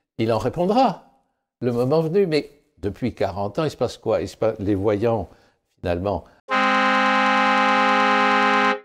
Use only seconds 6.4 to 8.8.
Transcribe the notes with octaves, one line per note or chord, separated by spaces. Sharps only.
G#3 C4